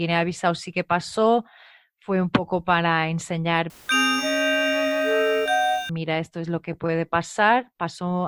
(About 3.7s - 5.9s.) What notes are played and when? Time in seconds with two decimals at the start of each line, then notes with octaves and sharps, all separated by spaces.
3.89 C4 G#4 D#6 G6 D7 F7
4.22 C#4 D#5
5.05 A4
5.48 F#5 G6